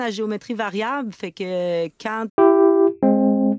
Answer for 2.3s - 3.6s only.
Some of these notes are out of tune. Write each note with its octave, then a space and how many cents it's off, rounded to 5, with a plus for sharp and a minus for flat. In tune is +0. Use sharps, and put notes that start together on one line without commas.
E4 +25 G4 +0
G#3 +0 C4 +20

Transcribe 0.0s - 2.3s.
à géométrie variable. Fait que quand